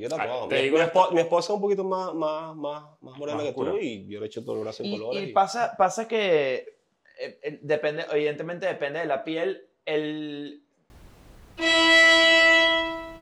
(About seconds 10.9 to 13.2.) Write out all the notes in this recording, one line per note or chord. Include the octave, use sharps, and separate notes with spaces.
E4 E5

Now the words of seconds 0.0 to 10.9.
Yo tatuado. te mi, digo mi esto- espo- mi esposa es un poquito más, más, más, más morena Más que tú y yo le he hecho todo el brazo en Y, colores. y y- pasa, pasa que eh, eh, depende, evidentemente depende de la piel, el,